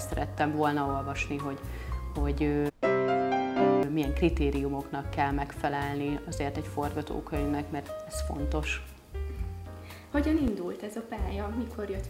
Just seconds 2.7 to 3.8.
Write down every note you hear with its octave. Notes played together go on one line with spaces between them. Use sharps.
C3 G3 C4 E5
F5
G5
C3 G3 D4 F5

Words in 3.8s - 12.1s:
milyen kritériumoknak kell megfelelni azért egy forgatókönyvnek, mert ez fontos. Hogyan indult ez a pálya? Mikor jött